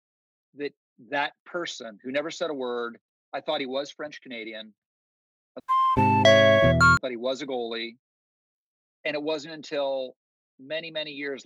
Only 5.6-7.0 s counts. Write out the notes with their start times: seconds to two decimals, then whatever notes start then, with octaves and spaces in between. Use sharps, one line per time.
5.69 C6
5.97 G#2 C3 A5
6.25 C#5 E5
6.62 E2 B2 E3
6.81 C#6 F6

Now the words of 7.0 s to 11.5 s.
thought he was a goalie. And it wasn't until many, many years